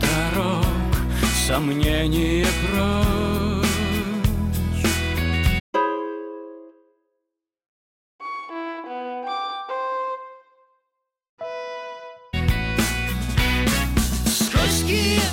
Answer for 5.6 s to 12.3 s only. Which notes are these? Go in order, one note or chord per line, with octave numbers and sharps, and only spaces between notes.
E4 G#4 C5 C#5
C#6
E4
B3
G5 D6
C5
B4 E5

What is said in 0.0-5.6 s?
дорог, сомнения прочь.